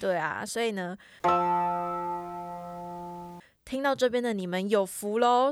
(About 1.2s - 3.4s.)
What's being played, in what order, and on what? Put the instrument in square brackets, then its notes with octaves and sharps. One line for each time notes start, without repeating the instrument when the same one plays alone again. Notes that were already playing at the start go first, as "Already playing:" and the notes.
[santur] F3 E6